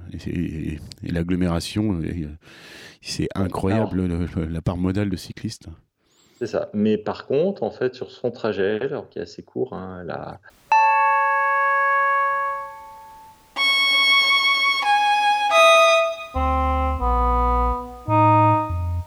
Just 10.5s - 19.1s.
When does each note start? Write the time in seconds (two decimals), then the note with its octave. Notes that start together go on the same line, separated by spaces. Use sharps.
10.72 C#5 A5
13.58 C#6
14.85 G#5
15.52 E5 D#6
16.35 D2 C4
17.01 A#1 B3
18.08 A2 D#4
18.70 F2